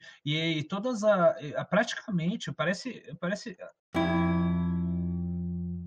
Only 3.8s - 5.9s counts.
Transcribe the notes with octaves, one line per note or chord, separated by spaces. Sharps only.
F2 E4